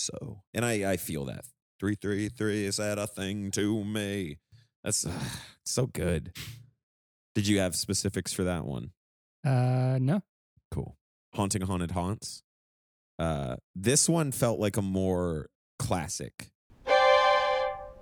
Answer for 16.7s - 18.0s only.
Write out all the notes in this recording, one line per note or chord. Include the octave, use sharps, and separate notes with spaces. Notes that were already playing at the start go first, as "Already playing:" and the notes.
C5 D5 G5 G#5 C6